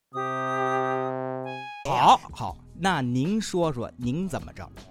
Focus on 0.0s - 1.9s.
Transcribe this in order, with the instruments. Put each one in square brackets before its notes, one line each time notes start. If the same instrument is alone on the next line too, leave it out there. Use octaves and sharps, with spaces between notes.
[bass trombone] C3 [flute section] G4 D#6
[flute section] G#5